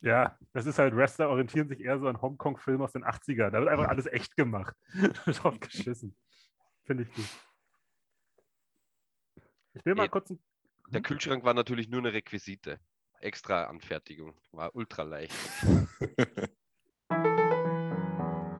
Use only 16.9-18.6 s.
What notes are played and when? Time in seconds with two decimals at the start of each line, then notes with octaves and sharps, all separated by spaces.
17.10 E3 E4
17.24 A4
17.37 E3 A4
17.51 B4
17.65 E3
17.91 F#2
18.19 E2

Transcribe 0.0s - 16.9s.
Ja, das ist halt, Wrestler orientieren sich eher so an Hongkong-Filmen aus den 80ern. Da wird einfach alles echt gemacht. Drauf geschissen. Finde ich gut. Ich will mal kurz ein. Der Kühlschrank war natürlich nur eine Requisite. Extra Anfertigung. War ultra leicht.